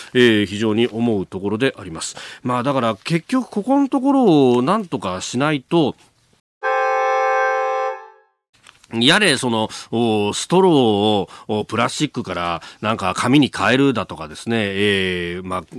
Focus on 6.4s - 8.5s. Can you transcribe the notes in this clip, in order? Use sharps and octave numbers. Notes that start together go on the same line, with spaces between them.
G4 A4 C5 G#5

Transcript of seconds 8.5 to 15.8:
やれ、その、ストローをプラスチックからなんか紙に変えるだとかですね、えー、まあ、